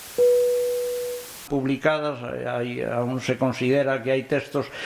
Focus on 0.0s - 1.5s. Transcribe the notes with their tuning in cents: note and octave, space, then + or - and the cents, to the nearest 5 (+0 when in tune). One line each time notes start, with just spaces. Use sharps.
B4 -15